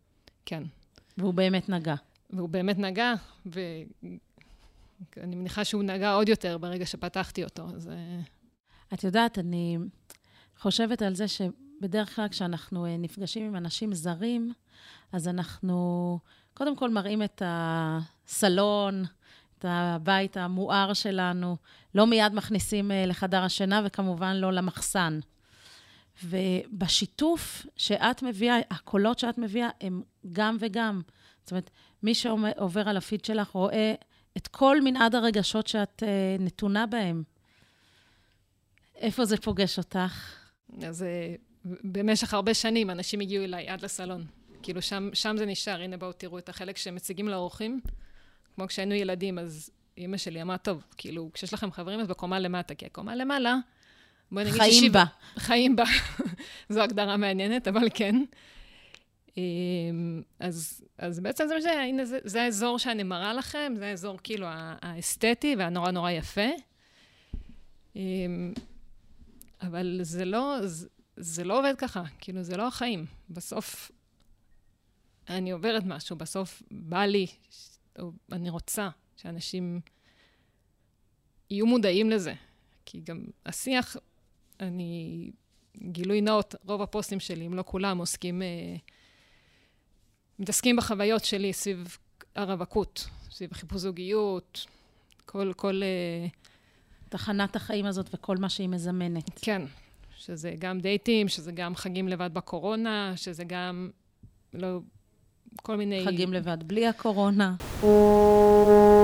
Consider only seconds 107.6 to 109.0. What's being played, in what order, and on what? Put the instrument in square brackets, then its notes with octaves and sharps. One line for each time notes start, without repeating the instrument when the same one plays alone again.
[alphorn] G#3
G#3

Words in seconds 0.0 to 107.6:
כן. והוא באמת נגע. והוא באמת נגע, ו... אני מניחה שהוא נגע עוד יותר ברגע שפתחתי אותו, אז... אה, את יודעת, אני חושבת על זה שבדרך כלל כשאנחנו אה, נפגשים עם אנשים זרים, אז אנחנו קודם כל מראים את הסלון, את הבית המואר שלנו, לא מיד מכניסים אה, לחדר השינה, וכמובן לא למחסן. ובשיתוף שאת מביאה, הקולות שאת מביאה הם גם וגם. זאת אומרת, מי שעובר על הפיד שלך רואה את כל מנעד הרגשות שאת uh, נתונה בהם. איפה זה פוגש אותך? אז uh, במשך הרבה שנים אנשים הגיעו אליי עד לסלון. כאילו, שם, שם זה נשאר. הנה, בואו תראו את החלק שמציגים לאורחים. כמו כשהיינו ילדים, אז אימא שלי אמרה, טוב, כאילו, כשיש לכם חברים, אז בקומה למטה, כי הקומה למעלה, בואי נגיד חיים שישיבה. בה. חיים בה. זו הגדרה מעניינת, אבל כן. אמ, אז, אז בעצם זה מה ש... הנה, זה, זה האזור שאני מראה לכם, זה האזור כאילו האסתטי והנורא נורא יפה. אמ, אבל זה לא, זה, זה לא עובד ככה, כאילו, זה לא החיים. בסוף, אני עוברת משהו, בסוף בא לי, או אני רוצה שאנשים יהיו מודעים לזה. כי גם השיח, אני, גילוי נאות, רוב הפוסטים שלי, אם לא כולם, עוסקים, אה, מתעסקים בחוויות שלי סביב הרווקות, סביב החיפוש זוגיות, כל, כל... אה, תחנת החיים הזאת וכל מה שהיא מזמנת. כן, שזה גם דייטים, שזה גם חגים לבד בקורונה, שזה גם, לא, כל מיני... חגים לבד בלי הקורונה.